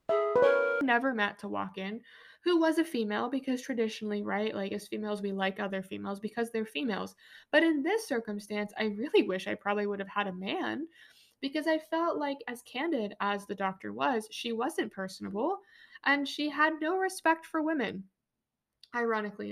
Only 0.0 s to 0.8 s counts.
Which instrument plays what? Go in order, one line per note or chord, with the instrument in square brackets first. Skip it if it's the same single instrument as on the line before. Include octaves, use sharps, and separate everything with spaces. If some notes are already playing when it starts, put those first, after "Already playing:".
[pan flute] G#4 [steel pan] E5
[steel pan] B4
[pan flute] A#4 [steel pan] C#5